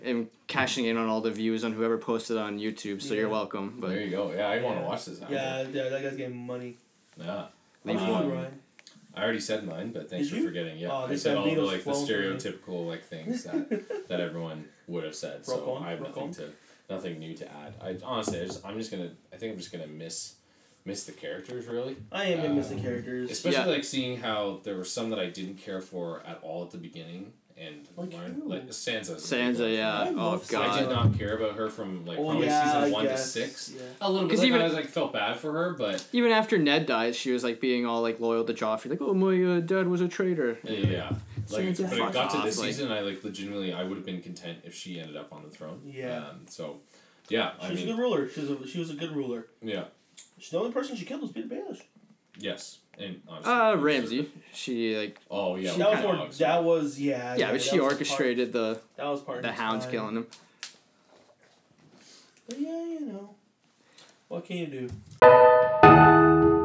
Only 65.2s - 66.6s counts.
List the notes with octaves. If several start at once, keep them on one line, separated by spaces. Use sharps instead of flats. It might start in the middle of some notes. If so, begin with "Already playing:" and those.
B4 D#5 A5
D#2 E4 G#4 F#5 A5 D#6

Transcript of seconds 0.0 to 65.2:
am cashing in on all the views on whoever posted on YouTube. So you're Yeah. welcome. There you go. Yeah, I want to watch this. now. Yeah, yeah, that guy's getting money. Yeah. Leave Come one. Ryan. I already said mine, but thanks Did for you? forgetting. Yeah, Oh, I said all the like the flowing for me. stereotypical like things that that everyone would have said. Rock So on, I have nothing on. to nothing new to add. I honestly, I just, I'm just gonna. I think I'm just gonna miss miss the characters really. I am gonna miss the Um, characters. Especially Yeah. like seeing how there were some that I didn't care for at all at the beginning, and Like learn who? like Sansa. Sansa, yeah. I Oh love I did not care about her from like Oh, probably yeah, season one to six. yeah. A little bit. 'Cause Like, even- I was like felt bad for her, but Even after Ned died, she was like being all like loyal to Joffrey, like, "Oh, my uh, dad was a traitor." yeah. Like, Sansa, but it got to off, this like- season, I like legitimately, I would have been content if she ended up on the throne. Yeah. Um, so, yeah. She I was a good ruler. She was a, she was a good ruler. yeah. She, the only person she killed was Peter Baelish. Yes. And honestly, Uh, Ramsay. She like, Oh yeah. that was more. dogs. That was yeah. yeah, but she that was orchestrated the that was part. the of hounds time. killing him. But yeah, you know, what can you do?